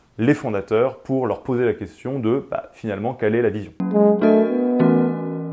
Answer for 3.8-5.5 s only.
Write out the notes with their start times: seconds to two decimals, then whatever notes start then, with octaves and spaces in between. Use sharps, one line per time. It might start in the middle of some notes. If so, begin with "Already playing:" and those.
Already playing: F#3 A#3 C#4
3.93 G#3
4.21 A3 D4 F#4 A#4 D#5
4.50 B3
4.79 E3 A3 C#4 F#4 A#4